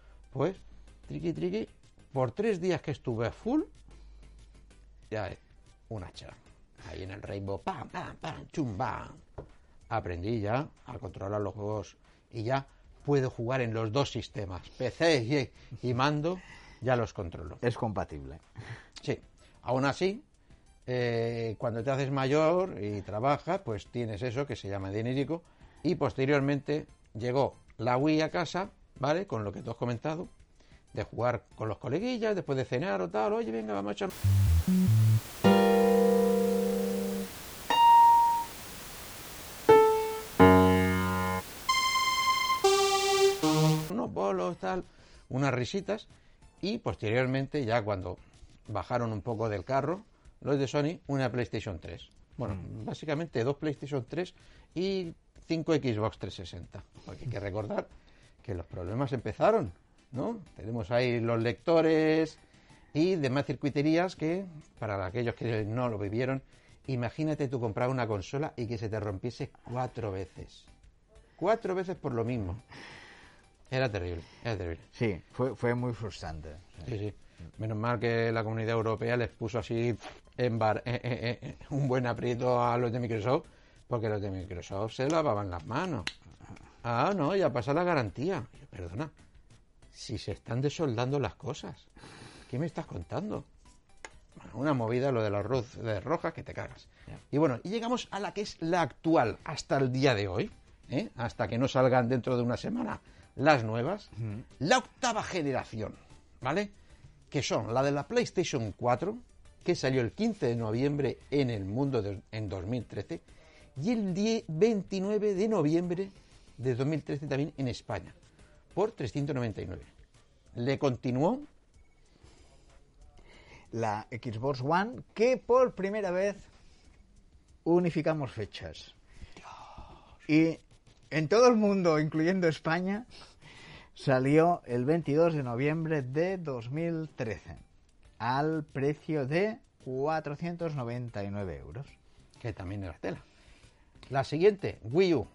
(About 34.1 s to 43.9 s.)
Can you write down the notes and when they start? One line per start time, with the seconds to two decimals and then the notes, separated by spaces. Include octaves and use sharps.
34.24 G2
34.47 E2
34.67 F#3
34.87 A2
35.44 G3 F4 A#4 B4
37.70 A#5
39.69 A4
40.40 F#2
41.69 C6
42.64 G4
43.43 D#3